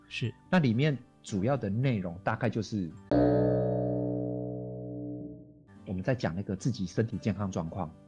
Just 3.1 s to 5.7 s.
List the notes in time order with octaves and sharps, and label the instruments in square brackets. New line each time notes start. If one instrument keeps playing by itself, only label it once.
[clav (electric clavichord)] B1 [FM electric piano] D4